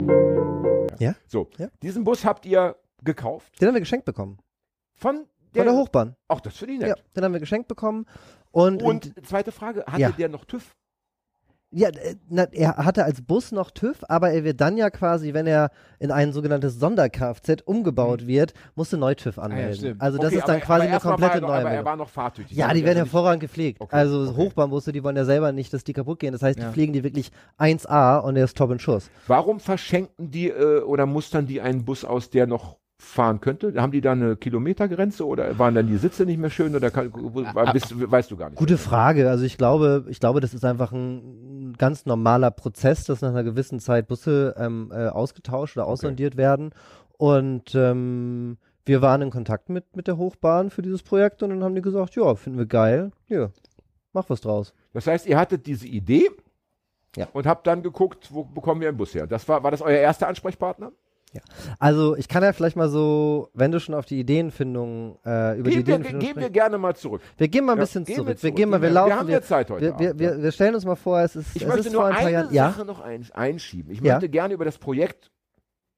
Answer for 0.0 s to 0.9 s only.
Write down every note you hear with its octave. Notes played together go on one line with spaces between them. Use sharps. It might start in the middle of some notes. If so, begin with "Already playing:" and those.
Already playing: F#2 D3 F3
A#4 C5
A4 B4
A#4 C5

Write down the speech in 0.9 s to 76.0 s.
Ja. Ja. So, Ja. diesen Bus habt ihr gekauft Den haben wir geschenkt bekommen. von der. Von der Hochbahn. Ach, das finde ich Ja, nett. den haben wir geschenkt bekommen. Und, Und zweite Frage, hatte Ja. der noch TÜV? ja, äh, na, er hatte als Bus noch TÜV, aber er wird dann ja quasi, wenn er in ein sogenanntes Sonder-Kfz umgebaut wird, musste neu TÜV anmelden. stimmt. also das. Okay, ist dann aber- quasi aber eine komplette er noch, Aber er war noch fahrtüchtig. Ja, die werden hervorragend gepflegt. Okay, also okay. Hochbahnbusse, die wollen ja selber nicht, dass die kaputt gehen. Das heißt, die Ja. pflegen die wirklich 1A und der ist top in Schuss. Warum verschenken die äh, oder mustern die einen Bus aus, der noch fahren könnte? Haben die da eine Kilometergrenze oder waren dann die Sitze nicht mehr schön oder kann, wo, Ah, bist, weißt du gar nicht? Gute Frage. Also ich glaube, ich glaube, das ist einfach ein ganz normaler Prozess, dass nach einer gewissen Zeit Busse ähm, äh, ausgetauscht oder aussondiert werden. Und ähm, wir waren in Kontakt mit, mit der Hochbahn für dieses Projekt und dann haben die gesagt, ja, finden wir geil. Ja, mach was draus. Das heißt, ihr hattet diese Idee Ja. und habt dann geguckt, wo bekommen wir einen Bus her? Das war, war das euer erster Ansprechpartner? Also ich kann ja vielleicht mal so, wenn du schon auf die Ideenfindung, äh, über die Gehen wir, Ideenfindung gehen wir gerne mal zurück. wir gehen mal ein Ja, bisschen gehen zurück. wir Wir, zurück. gehen mal, wir Wir- laufen. wir haben ja Zeit heute wir, wir, Abend, wir, wir stellen uns mal vor, es ist, Ich es möchte ist nur vor ein paar eine Jahren. Ja, Sache noch ein, einschieben. Ich Ja. möchte gerne über das Projekt